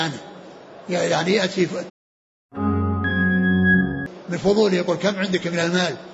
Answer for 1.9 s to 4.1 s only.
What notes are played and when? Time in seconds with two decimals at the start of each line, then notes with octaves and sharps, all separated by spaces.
2.52 F#2 G#3
3.04 F#3 C4 G#6
3.35 F#2
3.68 C#2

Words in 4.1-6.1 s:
من فضول يقول كم عندك من المال؟